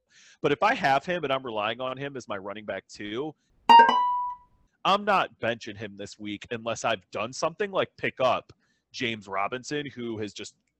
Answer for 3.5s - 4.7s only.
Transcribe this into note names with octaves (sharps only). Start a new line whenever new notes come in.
A#5
C5
B5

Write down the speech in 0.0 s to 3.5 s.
But if I have him and I'm relying on him as my running back too,